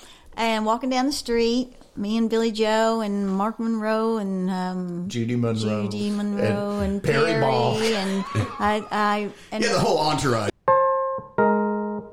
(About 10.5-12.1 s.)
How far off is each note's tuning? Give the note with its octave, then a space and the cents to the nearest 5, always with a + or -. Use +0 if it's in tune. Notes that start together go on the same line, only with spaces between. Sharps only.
C5 +30 A5 +0
G#3 +10 A#4 +0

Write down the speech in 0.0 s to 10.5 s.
And walking down the street, me and Billy Joe and Mark Monroe and um, Judy Monroe. Judy Monroe and, and Perry Perry Ball. and I, I and Yeah, the whole entourage.